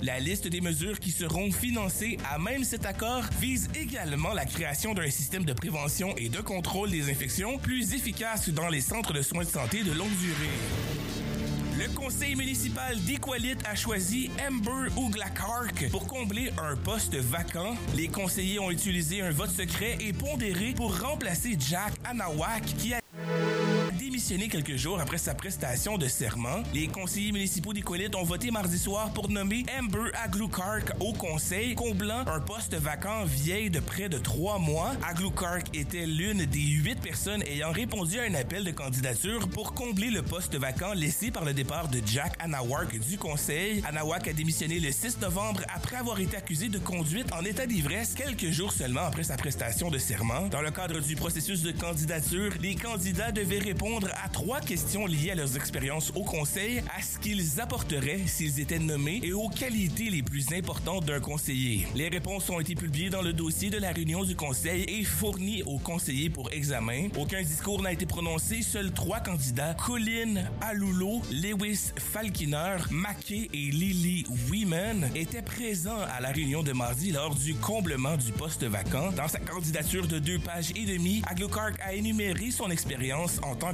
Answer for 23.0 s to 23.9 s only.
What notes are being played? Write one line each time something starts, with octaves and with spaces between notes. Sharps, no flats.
E3 G#3 A4 B4